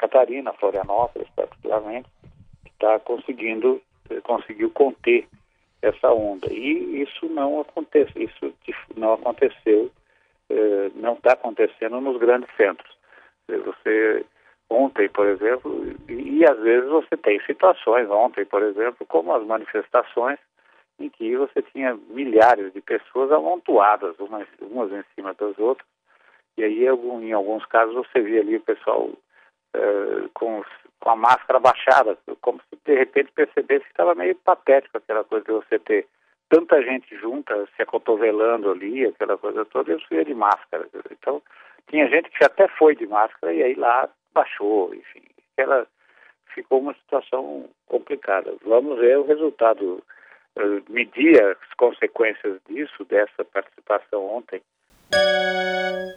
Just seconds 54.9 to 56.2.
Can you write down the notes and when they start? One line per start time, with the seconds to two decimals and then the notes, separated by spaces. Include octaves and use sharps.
55.13 F#3 D5 F#5 G#6